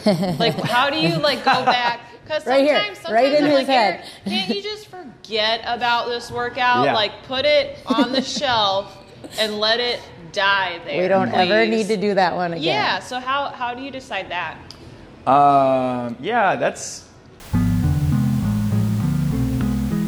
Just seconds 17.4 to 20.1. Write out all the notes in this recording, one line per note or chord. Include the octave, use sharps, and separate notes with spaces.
G#1 G#2 F3 B3
F1 E2 D3
E2 C3 G#3 B3
A1 A2 G#3
A1 A2 F3 G#3
D2 D3 F3 B3
C2 B2 A3 C4
C2 B2 G#3 B3
E3 G#3